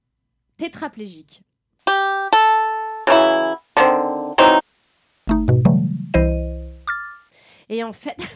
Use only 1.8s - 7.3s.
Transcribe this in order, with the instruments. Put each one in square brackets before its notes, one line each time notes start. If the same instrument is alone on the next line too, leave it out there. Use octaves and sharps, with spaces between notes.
[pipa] G4
A4
C#3 E3 F#3 E4
D3 D#3 C4
E3 F#3 C4 D#4
[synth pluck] G1 A3 D#4
G#2 B2
C#3 E3 F#3 G3 A3
C2 E3 E4 C5 D#5 D#7
D6 F6 A6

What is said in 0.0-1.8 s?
tétraplégiques.